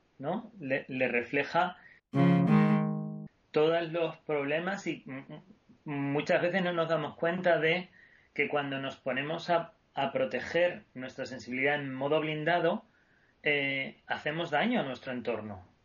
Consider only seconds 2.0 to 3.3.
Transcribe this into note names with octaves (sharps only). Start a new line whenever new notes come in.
C#3 F3
D#3 G#3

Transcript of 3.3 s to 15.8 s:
todos los problemas y muchas veces no nos damos cuenta de que cuando nos ponemos a, proteger nuestra sensibilidad en modo blindado, eh, hacemos daño a nuestro entorno.